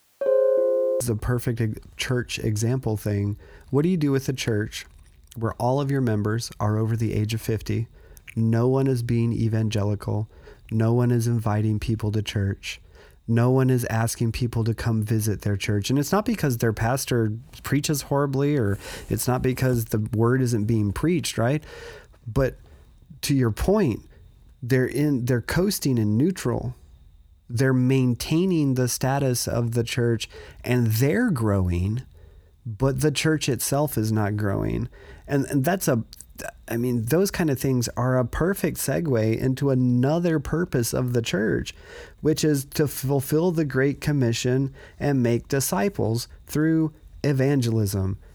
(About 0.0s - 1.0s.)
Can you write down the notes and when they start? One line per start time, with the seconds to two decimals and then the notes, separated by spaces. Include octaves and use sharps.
0.21 C#5
0.26 G#4 C5
0.57 F4